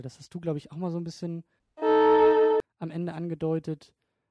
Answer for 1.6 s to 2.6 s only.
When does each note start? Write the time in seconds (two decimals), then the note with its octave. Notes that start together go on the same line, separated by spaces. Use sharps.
1.80 D#4 A4